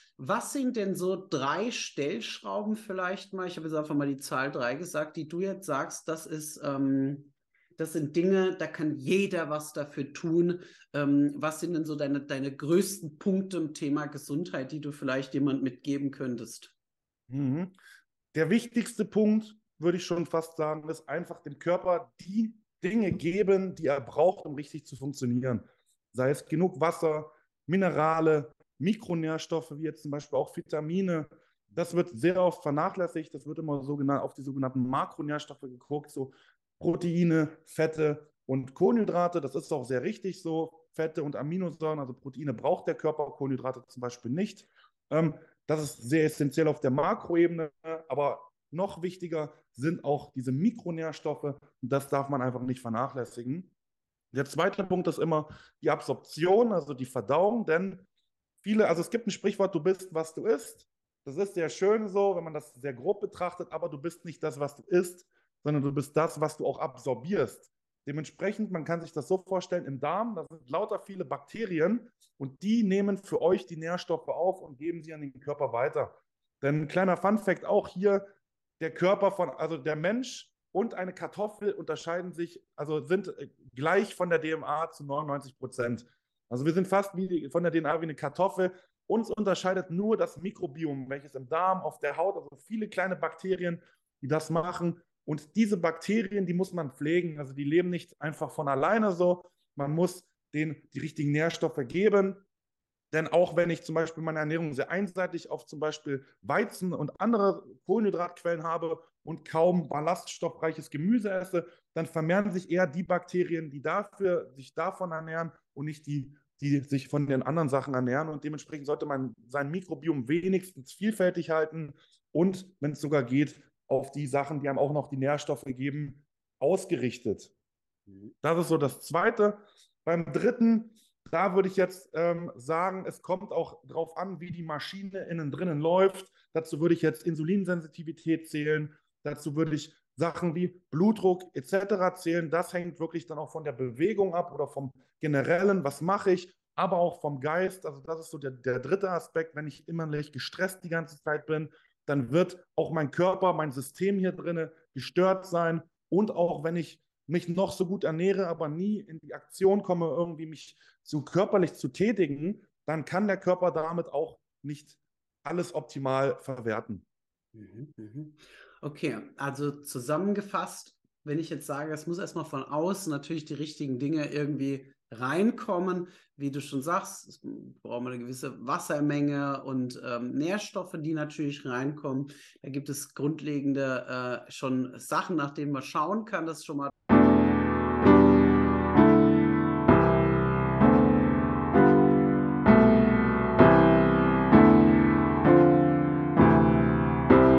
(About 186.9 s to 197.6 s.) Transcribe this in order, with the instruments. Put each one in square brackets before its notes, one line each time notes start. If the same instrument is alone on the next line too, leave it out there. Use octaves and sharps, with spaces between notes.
[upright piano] E2 B2 A3 D4
E2 B2 G3 D4
D3 A3 E4
C2 C3 E3
E2 D3 A3 C4
D3 G3 B3 F4
C2 B2 A3
C2 C3 E3
E2 D3 A3 E4
D3 F3 C4 F4
D2 C3 E3
C2 C3 G3 C4 E4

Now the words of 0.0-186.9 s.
Was sind denn so drei Stellschrauben vielleicht mal? Ich habe jetzt einfach mal die Zahl drei gesagt, die du jetzt sagst, das ist ähm, das sind Dinge, da kann jeder was dafür tun. Ähm, was sind denn so deine, deine größten Punkte im Thema Gesundheit, die du vielleicht jemand mitgeben könntest? Mhm. Der wichtigste Punkt, würde ich schon fast sagen, ist einfach dem Körper die Dinge geben, die er braucht, um richtig zu funktionieren. Sei es genug Wasser, Minerale, Mikronährstoffe, wie jetzt zum Beispiel auch Vitamine. Das wird sehr oft vernachlässigt. Das wird immer so genannt, auf die sogenannten Makronährstoffe geguckt, so Proteine, Fette und Kohlenhydrate. Das ist auch sehr richtig so. Fette und Aminosäuren, also Proteine braucht der Körper, Kohlenhydrate zum Beispiel nicht. Ähm, das ist sehr essentiell auf der Makroebene, aber noch wichtiger sind auch diese Mikronährstoffe das darf man einfach nicht vernachlässigen. Der zweite Punkt ist immer die Absorption, also die Verdauung, denn viele, also es gibt ein Sprichwort, du bist, was du isst. Das ist sehr schön so, wenn man das sehr grob betrachtet, aber du bist nicht das, was du isst, sondern du bist das, was du auch absorbierst. Dementsprechend, man kann sich das so vorstellen, im Darm, da sind lauter viele Bakterien und die nehmen für euch die Nährstoffe auf und geben sie an den Körper weiter. Denn ein kleiner Fun-Fact auch hier, der Körper von, also der Mensch und eine Kartoffel unterscheiden sich, also sind äh, gleich von der DMA zu 99 Prozent. Also wir sind fast wie von der DNA wie eine Kartoffel. Uns unterscheidet nur das Mikrobiom, welches im Darm, auf der Haut, also viele kleine Bakterien, die das machen. Und diese Bakterien, die muss man pflegen. Also die leben nicht einfach von alleine so. Man muss denen die richtigen Nährstoffe geben. Denn auch wenn ich zum Beispiel meine Ernährung sehr einseitig auf zum Beispiel Weizen und andere Kohlenhydratquellen habe und kaum ballaststoffreiches Gemüse esse, dann vermehren sich eher die Bakterien, die dafür sich davon ernähren und nicht die, die sich von den anderen Sachen ernähren. Und dementsprechend sollte man sein Mikrobiom wenigstens vielfältig halten und, wenn es sogar geht, auf die Sachen, die einem auch noch die Nährstoffe geben, ausgerichtet. Mhm. Das ist so das Zweite. Beim Dritten, da würde ich jetzt ähm, sagen, es kommt auch darauf an, wie die Maschine innen drinnen läuft. Dazu würde ich jetzt Insulinsensitivität zählen. Dazu würde ich Sachen wie Blutdruck etc. zählen. Das hängt wirklich dann auch von der Bewegung ab oder vom generellen, was mache ich, aber auch vom Geist. Also das ist so der, der dritte Aspekt. Wenn ich innerlich gestresst die ganze Zeit bin, dann wird auch mein Körper, mein System hier drin gestört sein. Und auch wenn ich mich noch so gut ernähre, aber nie in die Aktion komme, irgendwie mich so körperlich zu tätigen, dann kann der Körper damit auch nicht alles optimal verwerten. Mhm, mhm. Okay, also zusammengefasst, wenn ich jetzt sage, es muss erstmal von außen natürlich die richtigen Dinge irgendwie reinkommen. Wie du schon sagst, brauchen wir eine gewisse Wassermenge und ähm, Nährstoffe, die natürlich reinkommen. Da gibt es grundlegende äh, schon Sachen, nach denen man schauen kann, dass schon mal